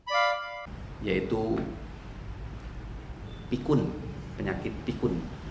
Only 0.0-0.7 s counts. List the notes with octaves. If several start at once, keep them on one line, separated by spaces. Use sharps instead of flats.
D5 F5 B5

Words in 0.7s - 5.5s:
yaitu pikun penyakit pikun.